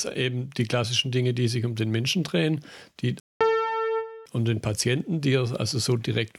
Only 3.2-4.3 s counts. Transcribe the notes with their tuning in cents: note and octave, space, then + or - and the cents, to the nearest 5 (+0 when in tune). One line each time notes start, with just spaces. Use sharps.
A4 +25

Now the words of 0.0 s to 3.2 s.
eben die klassischen Dinge, die sich um den Menschen drehen, die